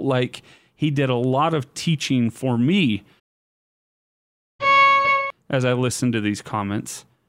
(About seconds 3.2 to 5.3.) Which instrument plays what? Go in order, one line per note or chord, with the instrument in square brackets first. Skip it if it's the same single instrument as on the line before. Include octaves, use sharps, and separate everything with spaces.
[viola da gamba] C#5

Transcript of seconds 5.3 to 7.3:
as I listened to these comments.